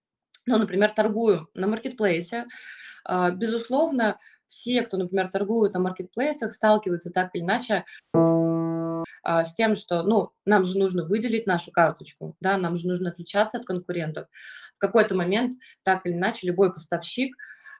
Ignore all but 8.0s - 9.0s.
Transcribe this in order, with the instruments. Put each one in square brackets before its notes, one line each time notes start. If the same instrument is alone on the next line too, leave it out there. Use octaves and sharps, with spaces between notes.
[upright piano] E3